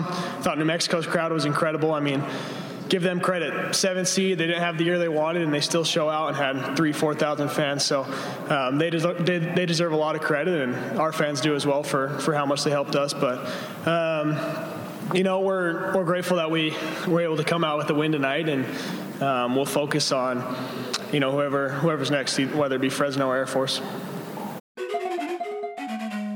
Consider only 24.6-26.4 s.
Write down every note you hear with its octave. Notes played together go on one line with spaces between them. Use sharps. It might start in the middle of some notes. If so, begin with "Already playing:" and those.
F#4 B4
G#4
F5
F#4
F#5
F4
D4 F5
F4 F#5
G#4 F5
F#5
F5
C#4 F#5
A3
A3
G#3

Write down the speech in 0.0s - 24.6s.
I thought New Mexico's crowd was incredible. I mean, give them credit. Seven seed, they didn't have the year they wanted, and they still show out and had three, four thousand fans. So um, they, deserve, they, they, deserve a lot of credit, and our fans do as well for for how much they helped us. But um, you know, we're we're grateful that we were able to come out with a win tonight, and um, we'll focus on you know whoever whoever's next, whether it be Fresno or Air Force.